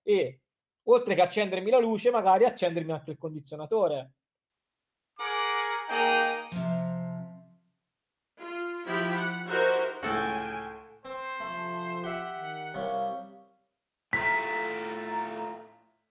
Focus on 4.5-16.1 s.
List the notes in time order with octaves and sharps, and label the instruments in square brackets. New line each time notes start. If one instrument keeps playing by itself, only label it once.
[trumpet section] G#4 A#4 D6 [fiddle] F#5
[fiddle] A#3 D#6 [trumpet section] D#4 G#4 G5
[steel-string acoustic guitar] C3 F3
[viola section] F4
F3 E4 G4 G5 B5
F#5
D#4 E4 F#4 G4 A#4 C5
[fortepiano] C#2 A2 [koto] F#4 A4 [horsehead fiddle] G5 G#5
[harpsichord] C4 [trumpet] C5
[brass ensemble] F#2 C3 F3 [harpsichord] A3
[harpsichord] G4 E5 [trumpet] F#5
[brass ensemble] D#3
[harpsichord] C2 G3 C#5 [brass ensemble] A#4 F5
[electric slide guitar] A2 A3 F4 [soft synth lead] A#5 [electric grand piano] B6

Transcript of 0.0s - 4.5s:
e oltre che accendermi la luce, magari accendermi anche il condizionatore.